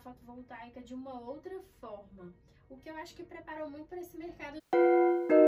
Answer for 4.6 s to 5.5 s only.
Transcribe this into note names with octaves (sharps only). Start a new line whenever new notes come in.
F4 B4 F#5
D#4 F#4 A#4 D#5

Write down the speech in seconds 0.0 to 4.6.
fotovoltaica de uma outra forma. O que eu acho que preparou muito para esse mercado